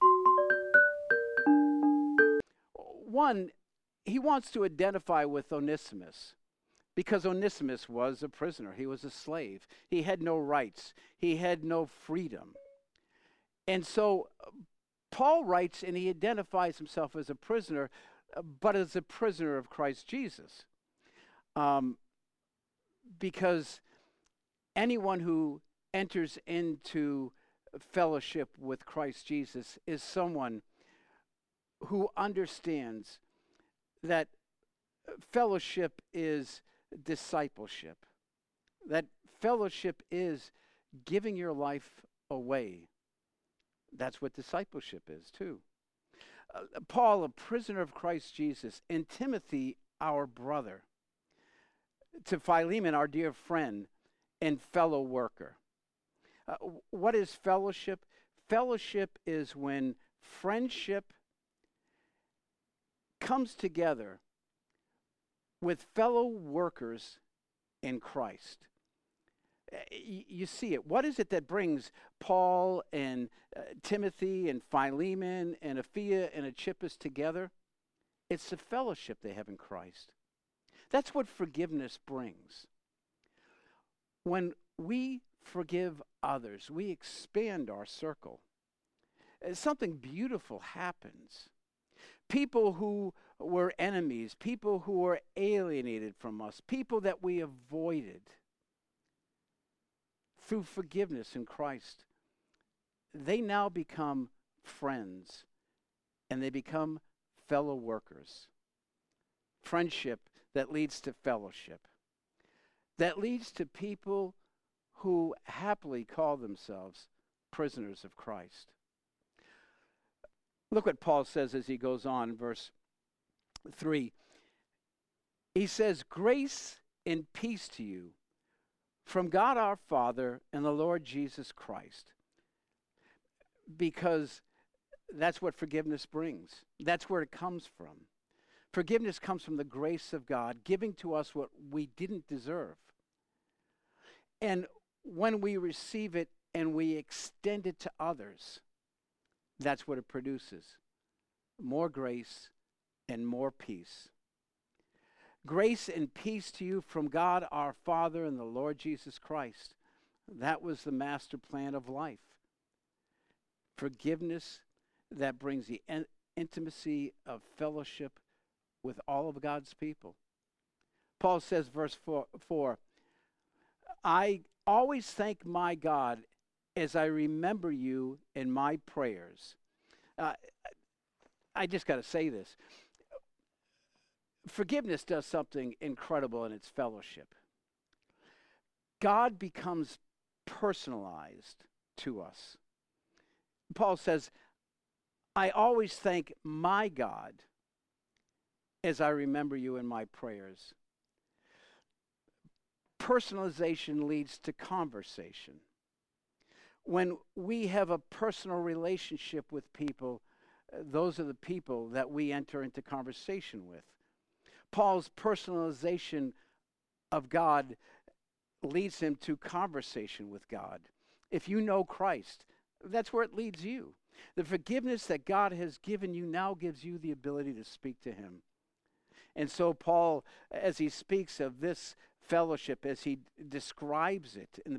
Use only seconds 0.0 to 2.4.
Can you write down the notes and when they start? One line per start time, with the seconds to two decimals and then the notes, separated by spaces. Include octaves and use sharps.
0.01 F#4 C6
0.26 C6
0.38 D5
0.50 G6
0.74 D5 F#6
1.10 A#4 G6
1.37 G6
1.46 D4
1.83 D4
2.18 A4 G6